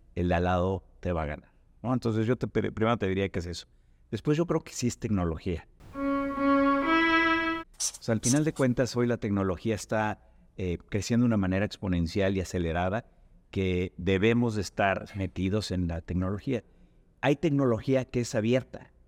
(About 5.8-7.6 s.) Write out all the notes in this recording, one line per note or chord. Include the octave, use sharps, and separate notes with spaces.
C#4
C#4
E4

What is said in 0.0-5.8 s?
el de al lado te va a ganar. Entonces yo te, primero te diría que es eso. Después yo creo que sí es tecnología.